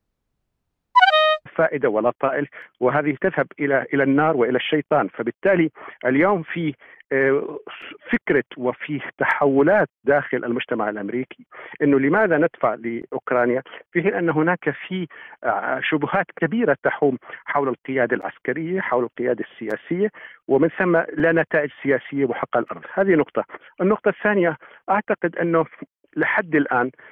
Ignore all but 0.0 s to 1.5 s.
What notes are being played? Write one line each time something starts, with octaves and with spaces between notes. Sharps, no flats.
B5
F#5
G5
D#5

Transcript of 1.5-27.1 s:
فائدة ولا طائل وهذه تذهب إلى إلى النار وإلى الشيطان. فبالتالي اليوم في آه، فكرة وفي تحولات داخل المجتمع الأمريكي إنه لماذا ندفع لأوكرانيا؟ في حين أن هناك في آه، شبهات كبيرة تحوم حول القيادة العسكرية حول القيادة السياسية ومن ثم لا نتائج سياسية محققه على الأرض. هذه نقطة. النقطة الثانية أعتقد أنه لحد الآن